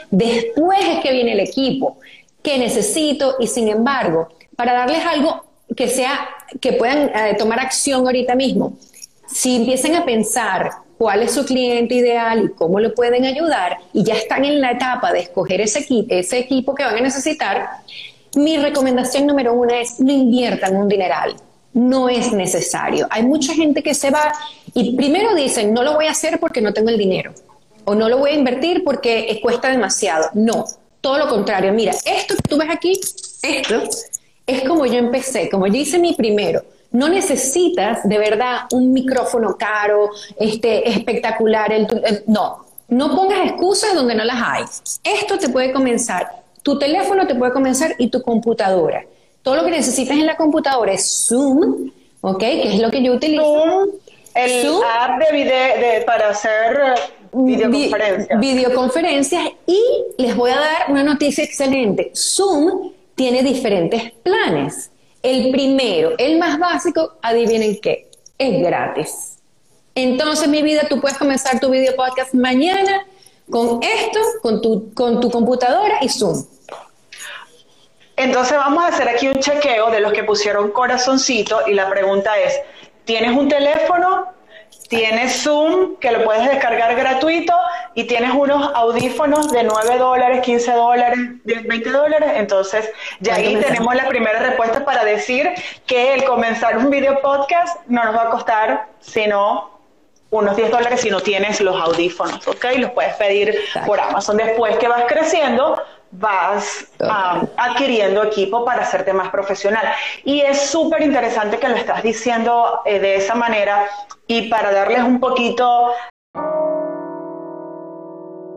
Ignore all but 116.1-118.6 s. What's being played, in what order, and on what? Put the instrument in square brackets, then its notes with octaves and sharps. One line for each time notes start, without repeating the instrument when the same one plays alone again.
[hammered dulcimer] E3 F#3 D4 D#4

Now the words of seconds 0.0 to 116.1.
Después es que viene el equipo, qué necesito y sin embargo, para darles algo que sea que puedan eh, tomar acción ahorita mismo. Si empiezan a pensar cuál es su cliente ideal y cómo lo pueden ayudar y ya están en la etapa de escoger ese, equipo, ese equipo que van a necesitar, Mi recomendación número uno es no inviertan un dineral. No es necesario. Hay mucha gente que se va y primero dicen, no lo voy a hacer porque no tengo el dinero. O no lo voy a invertir porque cuesta demasiado. No, todo lo contrario. Mira, esto que tú ves aquí, esto es como yo empecé, como yo hice mi primero. No necesitas de verdad un micrófono caro, este, espectacular. no, no pongas excusas donde no las hay. Esto te puede comenzar, tu teléfono te puede comenzar y tu computadora. Todo lo que necesitas en la computadora es Zoom, ¿ok? Que es lo que yo utilizo. Zoom, el app de video para hacer videoconferencias. videoconferencias y les voy a dar una noticia excelente. Zoom tiene diferentes planes. El primero, el más básico, adivinen qué, es gratis. Entonces, mi vida, tú puedes comenzar tu video podcast mañana con esto, con tu, con tu computadora y Zoom. Entonces vamos a hacer aquí un chequeo de los que pusieron corazoncito y la pregunta es, ¿tienes un teléfono Tienes Zoom, que lo puedes descargar gratuito, y tienes unos audífonos de 9 dólares, 15 dólares, 20 dólares. Entonces, ya ahí tenemos la primera respuesta para decir que el comenzar un video podcast no nos va a costar sino unos 10 dólares si no tienes los audífonos, ¿ok? Los puedes pedir por Amazon. Después que vas creciendo, vas um, adquiriendo equipo para hacerte más profesional. Y es súper interesante que lo estás diciendo eh, de esa manera y para darles un poquito